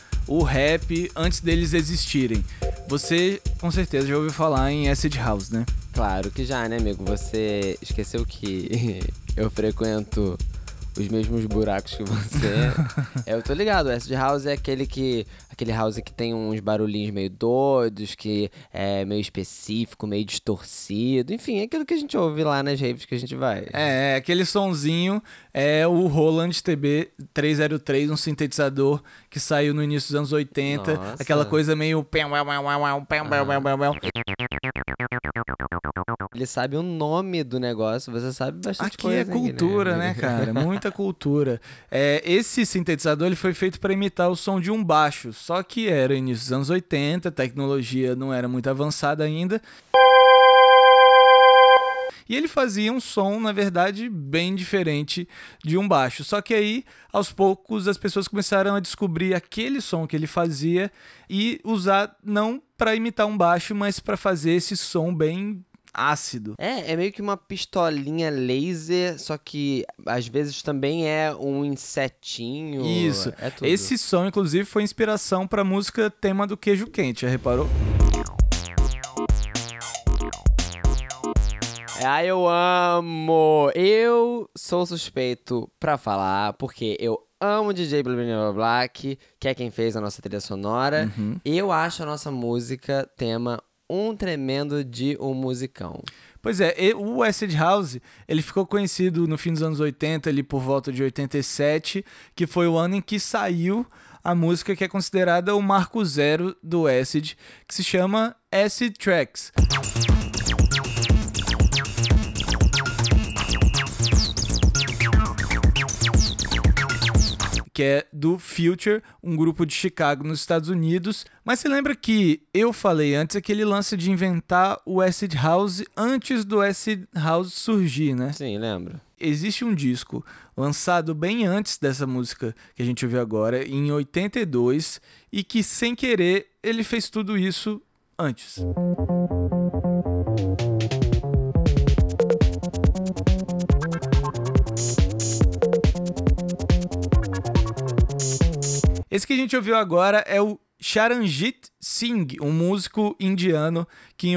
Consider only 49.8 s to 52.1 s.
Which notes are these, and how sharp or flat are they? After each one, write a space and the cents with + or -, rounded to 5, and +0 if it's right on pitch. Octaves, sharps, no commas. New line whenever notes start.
C5 -30 G5 +15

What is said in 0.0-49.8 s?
o rap antes deles existirem. Você com certeza já ouviu falar em acid house, né? Claro que já, né, amigo? Você esqueceu que eu frequento os mesmos buracos que você. é, eu tô ligado, o acid house é aquele que aquele house que tem uns barulhinhos meio doidos, que é meio específico, meio distorcido, enfim, é aquilo que a gente ouve lá nas raves que a gente vai. É, aquele sonzinho é o Roland TB 303, um sintetizador que saiu no início dos anos 80, Nossa. aquela coisa meio Ele sabe o nome do negócio, você sabe bastante Aqui coisa. é cultura, né, cara? Muita cultura. É, esse sintetizador ele foi feito para imitar o som de um baixo, só que era início dos anos 80, a tecnologia não era muito avançada ainda,